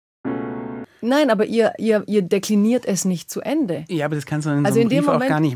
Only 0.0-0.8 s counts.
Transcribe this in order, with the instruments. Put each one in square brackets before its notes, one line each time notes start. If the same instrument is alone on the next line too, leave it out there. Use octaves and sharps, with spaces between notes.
[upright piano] C#2 B2 A3 C#4